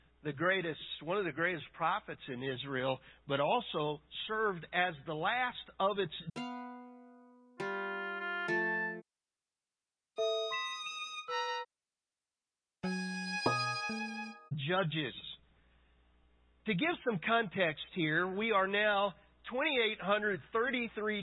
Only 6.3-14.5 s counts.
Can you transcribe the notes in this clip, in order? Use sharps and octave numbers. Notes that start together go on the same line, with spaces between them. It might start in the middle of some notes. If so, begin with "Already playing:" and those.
B3 F5
G3 F4
F4
F3 A3 A5
A4 E5 D#6
C6 B6 E7
E7
B4 A#5 E6
F#3 G#5
B2 D#6
A3